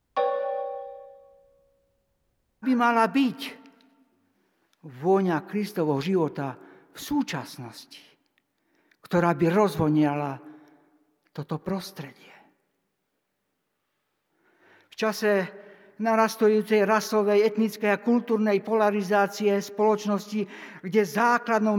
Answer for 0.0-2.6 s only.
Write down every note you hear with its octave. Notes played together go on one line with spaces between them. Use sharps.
B4 C#5 D5 G5 C#6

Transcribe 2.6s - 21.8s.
by mala byť vôňa Kristovho života v súčasnosti, ktorá by rozvoniala toto prostredie? Čase narastojúcej rasovej, etnickej a kultúrnej polarizácie spoločnosti, kde základnou